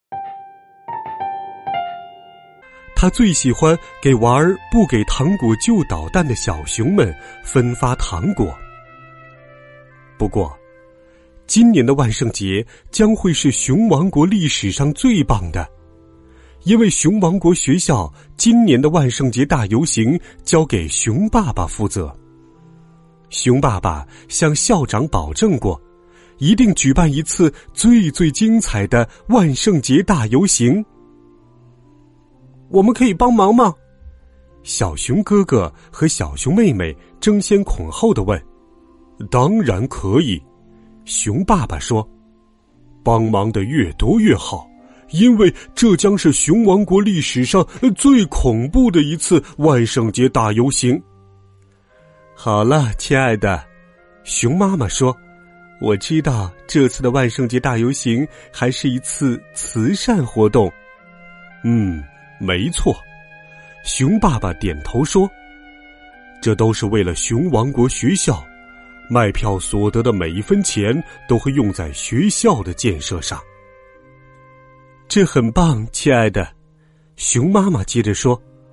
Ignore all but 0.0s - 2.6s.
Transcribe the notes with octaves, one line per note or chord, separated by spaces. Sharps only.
G5
A#5
A5
A5
G5
G5
F5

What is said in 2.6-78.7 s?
他最喜欢给玩儿不给糖果就捣蛋的小熊们分发糖果。不过，今年的万圣节将会是熊王国历史上最棒的，因为熊王国学校今年的万圣节大游行交给熊爸爸负责。熊爸爸向校长保证过。一定举办一次最最精彩的万圣节大游行。我们可以帮忙吗？小熊哥哥和小熊妹妹争先恐后的问。当然可以，熊爸爸说：“帮忙的越多越好，因为这将是熊王国历史上最恐怖的一次万圣节大游行。”好了，亲爱的，熊妈妈说。我知道这次的万圣节大游行还是一次慈善活动。嗯，没错，熊爸爸点头说：“这都是为了熊王国学校，卖票所得的每一分钱都会用在学校的建设上。”这很棒，亲爱的。熊妈妈接着说